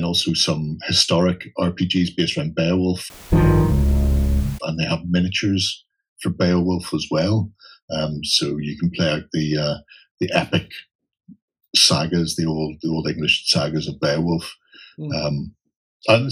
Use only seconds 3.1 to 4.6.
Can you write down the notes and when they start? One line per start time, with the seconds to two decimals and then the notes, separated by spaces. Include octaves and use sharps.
3.32 A1 G2 D#3 F3
3.67 D1 C#2